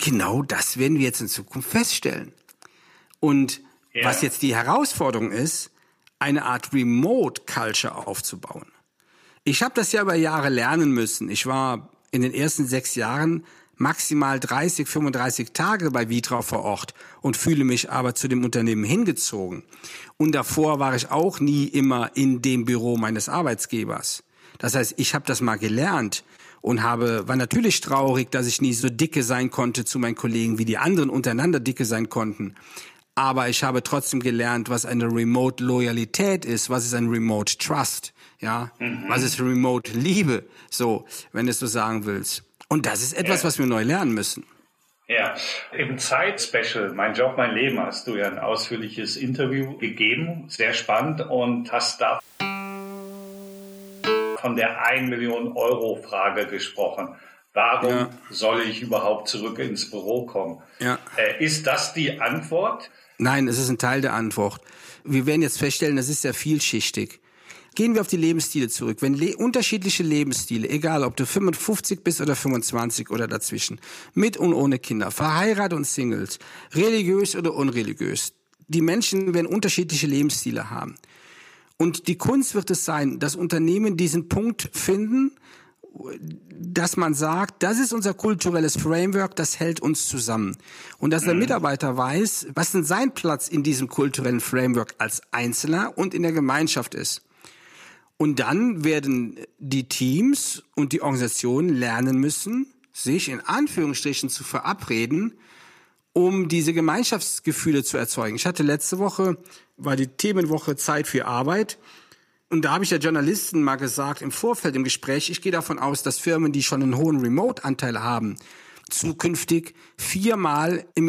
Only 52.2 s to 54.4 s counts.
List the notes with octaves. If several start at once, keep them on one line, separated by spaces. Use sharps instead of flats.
G3
A3 E4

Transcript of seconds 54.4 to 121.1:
von der 1 Million Euro Frage gesprochen. Warum ja. soll ich überhaupt zurück ins Büro kommen? Ja. Äh, ist das die Antwort? Nein, es ist ein Teil der Antwort. Wir werden jetzt feststellen, das ist sehr vielschichtig. Gehen wir auf die Lebensstile zurück. Wenn le unterschiedliche Lebensstile, egal ob du 55 bist oder 25 oder dazwischen, mit und ohne Kinder, verheiratet und Singles, religiös oder unreligiös, die Menschen werden unterschiedliche Lebensstile haben. Und die Kunst wird es sein, dass Unternehmen diesen Punkt finden, dass man sagt, das ist unser kulturelles Framework, das hält uns zusammen. Und dass der mhm. Mitarbeiter weiß, was denn sein Platz in diesem kulturellen Framework als Einzelner und in der Gemeinschaft ist. Und dann werden die Teams und die Organisationen lernen müssen, sich in Anführungsstrichen zu verabreden, um diese Gemeinschaftsgefühle zu erzeugen. Ich hatte letzte Woche, war die Themenwoche Zeit für Arbeit. Und da habe ich der Journalisten mal gesagt, im Vorfeld im Gespräch, ich gehe davon aus, dass Firmen, die schon einen hohen Remote-Anteil haben, zukünftig viermal im